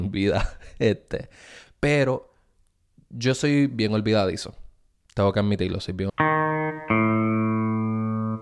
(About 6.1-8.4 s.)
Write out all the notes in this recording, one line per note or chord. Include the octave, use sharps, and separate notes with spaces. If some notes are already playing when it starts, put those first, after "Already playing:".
D#3
A2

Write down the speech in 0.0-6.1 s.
olvida. Este. Pero yo soy bien olvidadizo. Tengo que admitirlo, soy bien